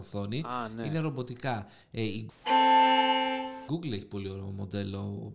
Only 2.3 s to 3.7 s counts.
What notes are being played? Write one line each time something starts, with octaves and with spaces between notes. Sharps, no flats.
C4 A4 A5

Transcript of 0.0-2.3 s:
οθόνη. Α, ναι. Είναι ρομποτικά. Ε, η